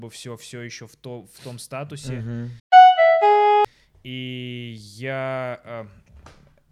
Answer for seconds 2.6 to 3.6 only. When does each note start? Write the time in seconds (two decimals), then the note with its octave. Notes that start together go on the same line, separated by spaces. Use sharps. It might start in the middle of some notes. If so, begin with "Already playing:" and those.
2.72 F#5
2.98 E5
3.22 G#4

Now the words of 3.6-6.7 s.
И я... э,